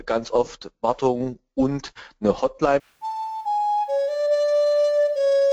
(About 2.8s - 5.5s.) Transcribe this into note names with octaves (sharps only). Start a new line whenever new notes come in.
A5
G#5
C#5
D5
D5
C#5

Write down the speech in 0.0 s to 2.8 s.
ganz oft Wartung und eine Hotline